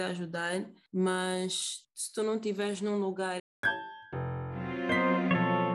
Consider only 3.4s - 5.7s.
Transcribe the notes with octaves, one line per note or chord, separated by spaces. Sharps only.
A5 G6 G#6
F1
F#3 C4 F4
B3 A#4 C5 D#5 B6 G7
B2 F3 A4 C#5